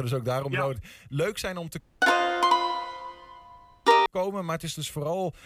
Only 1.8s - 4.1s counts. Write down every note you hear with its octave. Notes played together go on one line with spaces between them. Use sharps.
F#5
F4 A4 C5 D#5 F5
C6
B5
G4 A#4 D#5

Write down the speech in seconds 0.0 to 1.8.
Dus ook daarom zou het leuk zijn om te